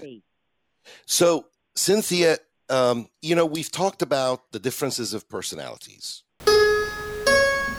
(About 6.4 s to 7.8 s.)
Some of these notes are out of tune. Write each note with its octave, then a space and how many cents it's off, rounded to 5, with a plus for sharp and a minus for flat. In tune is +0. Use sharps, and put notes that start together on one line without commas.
G#4 +25
C#5 -10